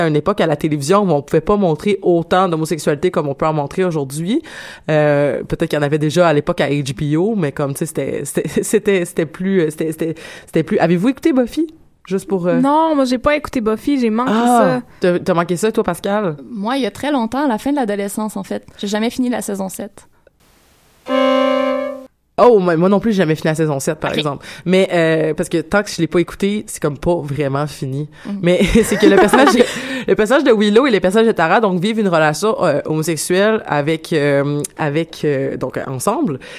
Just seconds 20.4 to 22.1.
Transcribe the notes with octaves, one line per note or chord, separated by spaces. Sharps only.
C4 C#5 D5